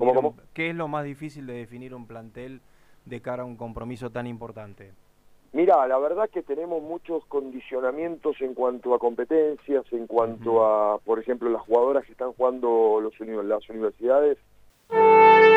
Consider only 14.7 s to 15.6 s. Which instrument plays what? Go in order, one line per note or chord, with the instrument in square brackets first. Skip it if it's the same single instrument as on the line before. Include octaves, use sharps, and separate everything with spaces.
[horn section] G2 E3 A4